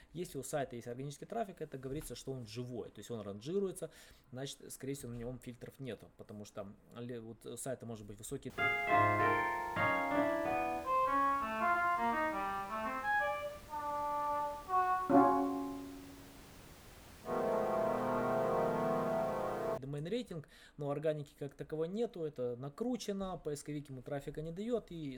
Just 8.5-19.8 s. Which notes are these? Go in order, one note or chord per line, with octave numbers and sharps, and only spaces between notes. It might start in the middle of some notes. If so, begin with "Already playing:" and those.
G#4 F5
G#2 F4 C5 E5
F4 A4 A#4 G5
C#4 D#4 C#5 F5
D4 E4
B3
C5
C#4
A3
F4
F4
A#3
D#4
G3
A3
C4
G#5
D5
D4
F#4
C#4 F4 F#4
B2 D#3 F3 G#3 A3 B3